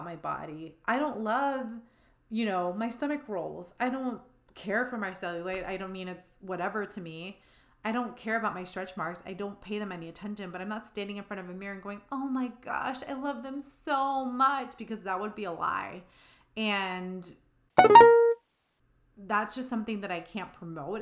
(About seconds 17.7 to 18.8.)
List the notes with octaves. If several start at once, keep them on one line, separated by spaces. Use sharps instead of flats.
F#5
A4
G#4
A#5
A#4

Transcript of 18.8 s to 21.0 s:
that's just something that I can't promote.